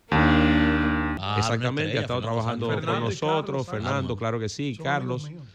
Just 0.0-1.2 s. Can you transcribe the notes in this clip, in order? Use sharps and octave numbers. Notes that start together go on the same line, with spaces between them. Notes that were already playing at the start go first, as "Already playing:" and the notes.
D#2 A#3 D4